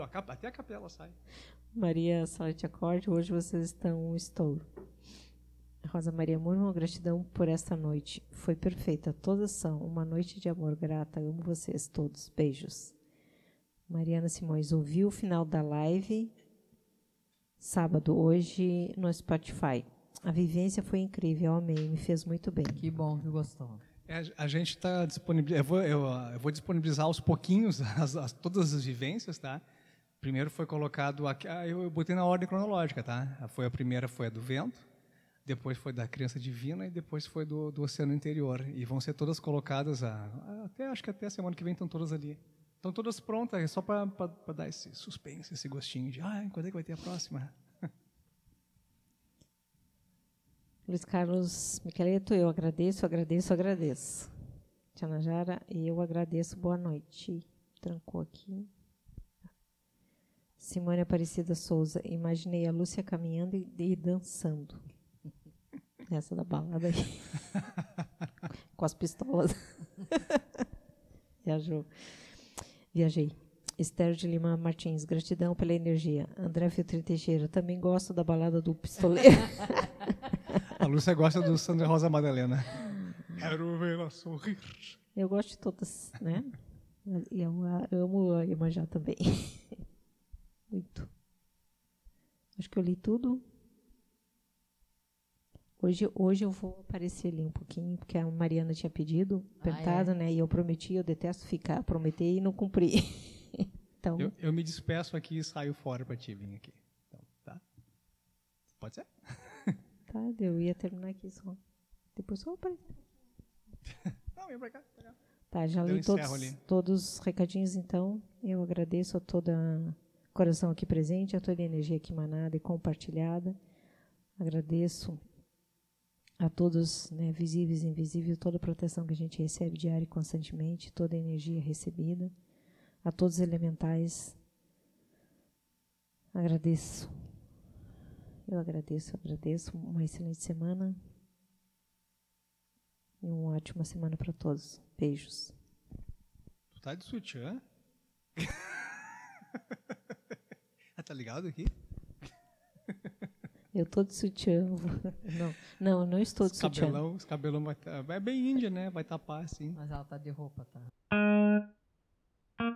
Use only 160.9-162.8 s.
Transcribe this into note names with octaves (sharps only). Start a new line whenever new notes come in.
G#3
A#3